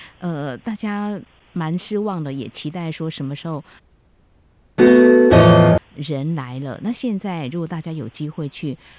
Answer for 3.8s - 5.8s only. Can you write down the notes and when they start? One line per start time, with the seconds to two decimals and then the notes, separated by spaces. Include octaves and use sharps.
4.78 A3 B3 F#4
5.31 E2 A2 E3 F3 C#5 D#5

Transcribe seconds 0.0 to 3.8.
呃，大家蛮失望的，也期待说什么时候